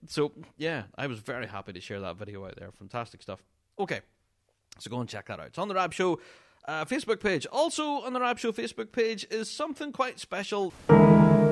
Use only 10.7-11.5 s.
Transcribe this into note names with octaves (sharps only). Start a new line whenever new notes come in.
D#2 D3 E3 G#3 E4 A#4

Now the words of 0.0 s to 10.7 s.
So, yeah, I was very happy to share that video out there. Fantastic stuff. Okay, so go and check that out. It's on the Rab Show uh, Facebook page. Also on the Rab Show Facebook page is something quite special.